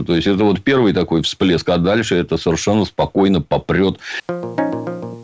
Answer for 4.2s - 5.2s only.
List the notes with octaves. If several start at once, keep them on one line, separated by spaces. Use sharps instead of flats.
F3
A#2
F3 C#4 D#4
A#2
F3
A#2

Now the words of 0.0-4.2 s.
То есть, это вот первый такой всплеск. А дальше это совершенно спокойно попрет.